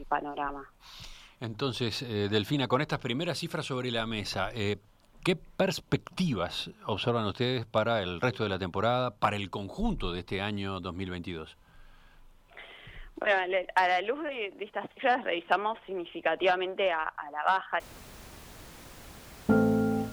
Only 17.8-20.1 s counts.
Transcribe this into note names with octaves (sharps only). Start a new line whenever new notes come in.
A1 A3 C4 F6